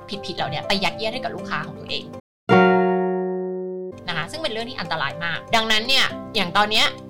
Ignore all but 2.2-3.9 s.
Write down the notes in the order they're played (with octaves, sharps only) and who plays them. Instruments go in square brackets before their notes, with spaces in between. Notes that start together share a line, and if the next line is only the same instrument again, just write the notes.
[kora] F#3 A#4 F5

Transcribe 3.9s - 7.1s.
นะคะซึ่งเป็นเรื่องที่อันตรายมาก ดังนั้นเนี่ยอย่างตอนเนี้ย